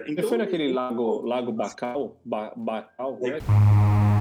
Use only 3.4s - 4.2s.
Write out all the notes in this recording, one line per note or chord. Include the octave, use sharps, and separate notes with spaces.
G#2